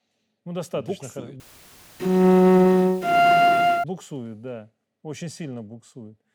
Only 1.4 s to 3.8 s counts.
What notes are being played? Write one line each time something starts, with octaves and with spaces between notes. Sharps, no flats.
F#3
F5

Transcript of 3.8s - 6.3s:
Буксует, да. Очень сильно буксует,